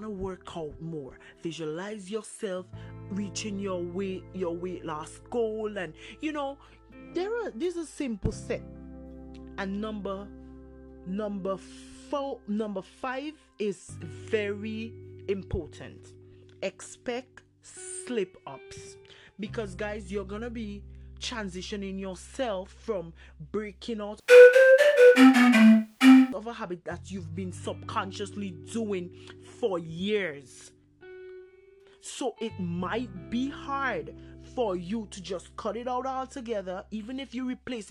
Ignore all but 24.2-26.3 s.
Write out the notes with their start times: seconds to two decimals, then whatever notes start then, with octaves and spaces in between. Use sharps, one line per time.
24.29 B4
24.53 C5
24.78 D5
24.97 B4
25.16 C4
25.34 B3
25.53 A3
26.01 C4